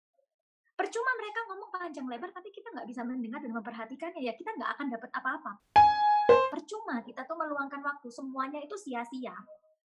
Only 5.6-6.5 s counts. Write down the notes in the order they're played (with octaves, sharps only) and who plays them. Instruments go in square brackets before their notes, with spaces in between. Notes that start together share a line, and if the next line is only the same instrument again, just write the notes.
[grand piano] G#5
[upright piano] C5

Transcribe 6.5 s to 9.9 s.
Percuma kita tuh meluangkan waktu. Semuanya itu sia-sia.